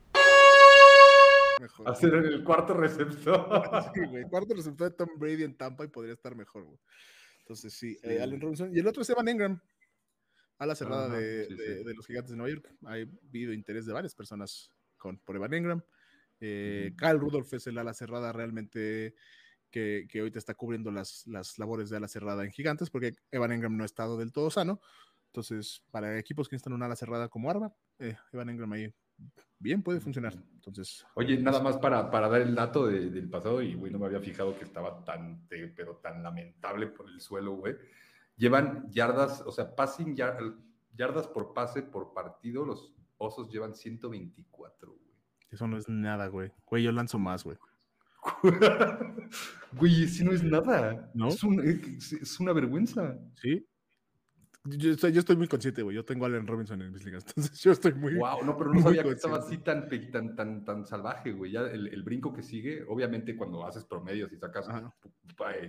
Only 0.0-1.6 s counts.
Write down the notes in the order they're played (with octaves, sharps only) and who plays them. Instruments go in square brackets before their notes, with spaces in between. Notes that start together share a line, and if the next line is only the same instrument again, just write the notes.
[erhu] C#5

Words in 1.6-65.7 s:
mejor. Hacer en el cuarto receptor. sí, güey. Cuarto receptor de Tom Brady en Tampa y podría estar mejor, güey. Entonces sí, eh, Allen Robinson. Y el otro es Evan Engram, a la cerrada de, los gigantes de Nueva York. Ha habido interés de varias personas con, por Evan Engram. Eh, Kyle Rudolph es el ala cerrada realmente que, que ahorita está cubriendo las, las labores de ala cerrada en Gigantes, porque Evan Engram no ha estado del todo sano. Entonces, para equipos que están una ala cerrada como Arba, eh, Evan Engram ahí bien puede funcionar. Entonces, oye, nada más para, para dar el dato del pasado, y güey, no me había fijado que estaba tan, pero tan lamentable por el suelo, güey. Llevan yardas, o sea, passing yardas por pase por partido, los osos llevan 124, güey. Eso no es nada, güey. Güey, yo lanzo más, güey. Güey, si no es nada. ¿No? Es, es, una vergüenza. Sí. Yo, estoy muy consciente, güey. Yo tengo a Allen Robinson en mis ligas. Entonces yo estoy muy. Wow, no, pero no sabía que estaba así tan, tan, tan, tan salvaje, güey. Ya el, brinco que sigue, obviamente, cuando haces promedios y sacas eh,